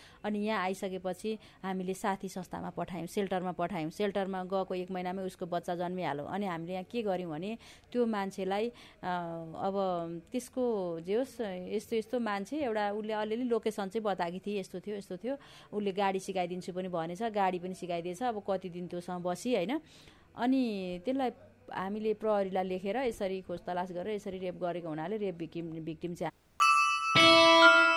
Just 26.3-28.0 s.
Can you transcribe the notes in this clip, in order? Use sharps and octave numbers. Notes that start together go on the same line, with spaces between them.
D6 E6 E7
E4 C#7 E7
F6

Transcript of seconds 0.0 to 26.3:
अनि यहाँ आइसकेपछि हामीले साथी संस्थामा पठायौँ सेल्टरमा पठायौँ। सेल्टरमा गएको एक महिनामै उसको बच्चा जन्मिहाल्यो। अनि हामीले यहाँ के गर्यौँ भने त्यो मान्छेलाई अब त्यसको जे होस् यस्तो यस्तो मान्छे एउटा उसले अलिअलि लोकेसन चाहिँ बताएकी थिए यस्तो थियो यस्तो थियो। उसले गाडी सिकाइदिन्छु पनि भनेछ गाडी पनि सिकाइदिएछ अब कति दिन त्योसँग बसी होइन। अनि त्यसलाई हामीले प्रहरीलाई लेखेर यसरी खोज तलास गरेर यसरी रेप गरेको हुनाले रेप भिक्टिम भिक्टिम चाहिँ